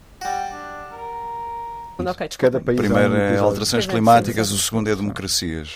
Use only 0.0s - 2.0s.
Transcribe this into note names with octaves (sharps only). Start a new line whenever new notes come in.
G3 F#4 G5
D4
A#4